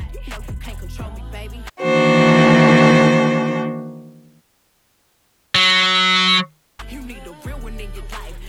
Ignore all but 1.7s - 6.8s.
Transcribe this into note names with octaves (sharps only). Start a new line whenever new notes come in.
D#3 E3 A#3 D4 F#4 C5
F#3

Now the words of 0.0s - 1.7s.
You know you can't control me, baby.